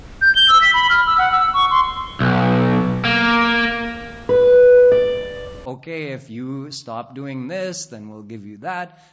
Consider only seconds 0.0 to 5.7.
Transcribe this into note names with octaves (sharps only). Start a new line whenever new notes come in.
G6
G7
E6
B6
B5
F6
E6
F#5
E6
C#6
C6
B1
A#3
B4
D5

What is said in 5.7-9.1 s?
Okay, if you stop doing this, then we'll give you that.